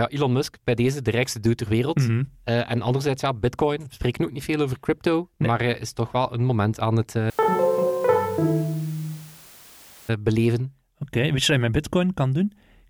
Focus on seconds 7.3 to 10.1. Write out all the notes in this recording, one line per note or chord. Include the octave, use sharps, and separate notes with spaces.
A4
F#3
C5
F#3 C5
B4
G2 A4
D#3 E4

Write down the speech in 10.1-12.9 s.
beleven. Oké, weet je wat je met bitcoin kan doen?